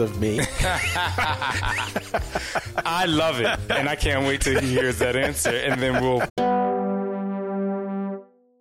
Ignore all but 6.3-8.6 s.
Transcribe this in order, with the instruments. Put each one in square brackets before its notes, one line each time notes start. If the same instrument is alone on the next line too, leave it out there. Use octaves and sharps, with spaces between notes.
[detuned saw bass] G3 [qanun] B3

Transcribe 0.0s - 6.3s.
of me? I love it, and I can't wait till he hears that answer, and then we'll